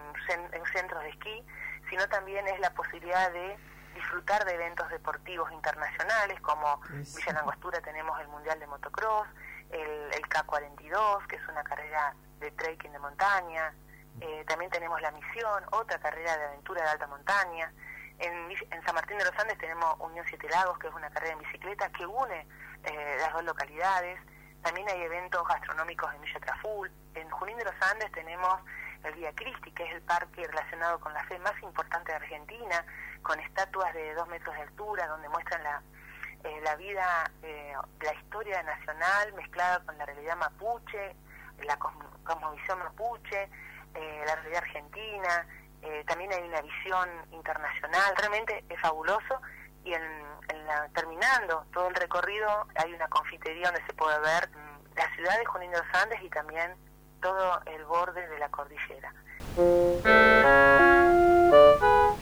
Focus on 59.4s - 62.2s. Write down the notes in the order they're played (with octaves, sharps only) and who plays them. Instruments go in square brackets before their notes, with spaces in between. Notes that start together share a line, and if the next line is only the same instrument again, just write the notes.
[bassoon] F3
[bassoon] C2 [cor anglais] A3
[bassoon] C#3 [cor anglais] C#4
[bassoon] F4
[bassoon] D3 [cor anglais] D5
[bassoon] G#4 [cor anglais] B4